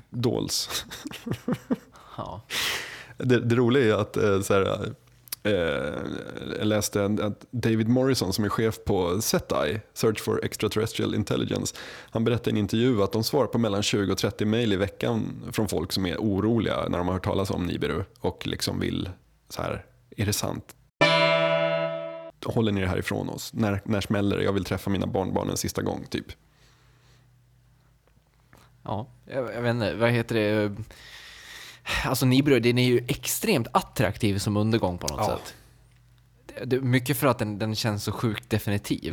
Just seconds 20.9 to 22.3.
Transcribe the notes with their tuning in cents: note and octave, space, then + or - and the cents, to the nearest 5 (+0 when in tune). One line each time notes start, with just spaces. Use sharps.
E3 -25 E4 +0 D5 -5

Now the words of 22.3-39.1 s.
Håller ni det här ifrån oss? När, när smäller det? Jag vill träffa mina barnbarn en sista gång, typ. Ja, jag, jag vet inte, vad heter det? Alltså Nibiru, den är ju extremt attraktiv som undergång på något Ja. sätt. Det, det, mycket för att den, den känns så sjukt definitiv.